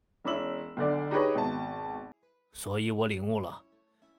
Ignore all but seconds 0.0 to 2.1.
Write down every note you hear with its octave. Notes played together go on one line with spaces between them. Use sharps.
E1 C#4 E4 E6 F#7
B1 D3 D5
D#4 G4 G#4 B4 C#5 D#5
G#1 B2 A5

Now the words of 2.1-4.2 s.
所以我领悟了，